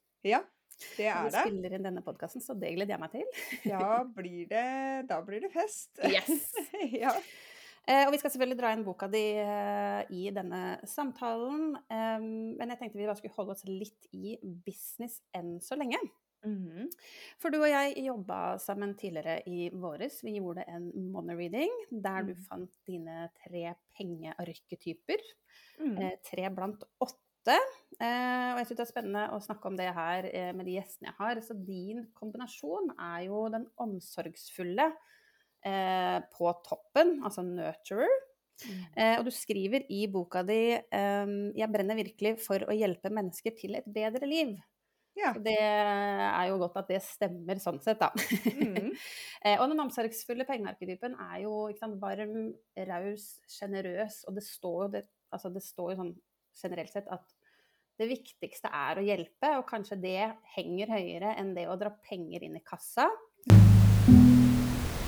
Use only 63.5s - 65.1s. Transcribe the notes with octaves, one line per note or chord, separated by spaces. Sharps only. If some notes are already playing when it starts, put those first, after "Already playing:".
Already playing: G#1 G#2 F#3
E2 B2 G#3 B3